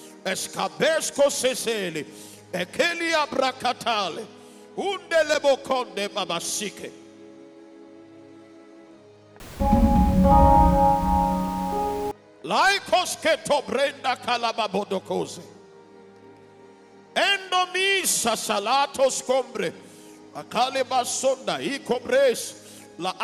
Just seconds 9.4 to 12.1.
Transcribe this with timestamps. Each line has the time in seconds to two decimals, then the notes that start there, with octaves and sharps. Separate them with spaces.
9.60 G#3 C#4
9.72 A#3
9.83 A#3
9.95 F#3
10.13 D#3
10.24 C#4
10.30 D#3 D#4
10.43 D#3
10.54 F3
11.01 F#3
11.72 G#4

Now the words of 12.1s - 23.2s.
Endomisa salatos combre akale basonda ikobres la